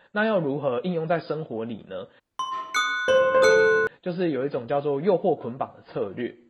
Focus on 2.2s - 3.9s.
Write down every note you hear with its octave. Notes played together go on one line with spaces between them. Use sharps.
C6
D#6 F#6 C#7
C5 C6
C5
A4 D#6 F#6 C#7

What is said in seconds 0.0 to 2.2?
那要如何应用在生活里呢？